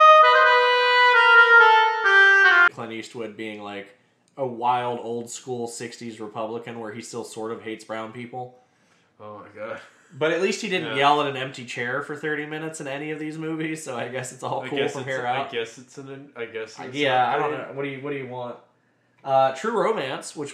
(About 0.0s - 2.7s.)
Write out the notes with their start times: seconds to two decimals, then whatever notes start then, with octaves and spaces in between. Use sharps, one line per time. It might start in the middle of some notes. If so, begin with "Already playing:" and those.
Already playing: D#5
0.23 B4
0.34 C5
0.44 B4
1.14 A#4
1.36 A#4
1.59 A4
2.05 G4
2.44 F#4
2.51 F4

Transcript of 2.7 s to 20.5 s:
Clint Eastwood being like a wild old school '60s Republican where he still sort of hates brown people. Oh my god. But at least he didn't Yeah. yell at an empty chair for 30 minutes in any of these movies, so I guess it's all I cool from here I guess it's an. I guess. It's yeah, I don't know. What do you What do you want? Uh, True Romance, which